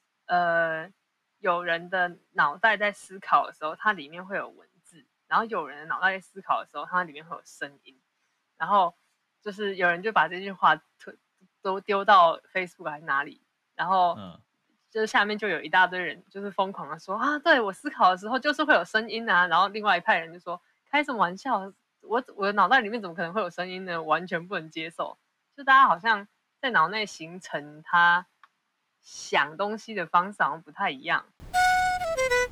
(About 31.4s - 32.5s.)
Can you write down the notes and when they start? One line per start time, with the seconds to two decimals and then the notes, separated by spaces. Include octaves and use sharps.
31.54 F#5
31.99 F#5
32.04 E5
32.16 C5
32.30 B4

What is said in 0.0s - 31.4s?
呃，有人的脑袋在思考的时候，它里面会有文字，然后有人的脑袋在思考的时候，它里面会有声音，然后就是有人就把这句话推 都丢到 Facebook 还是哪里，然后嗯，就是下面就有一大堆人就是疯狂的说啊，对我思考的时候就是会有声音啊，然后另外一派人就说开什么玩笑，我我的脑袋里面怎么可能会有声音呢？完全不能接受。就大家好像在脑内形成他想东西的方式好像不太一样。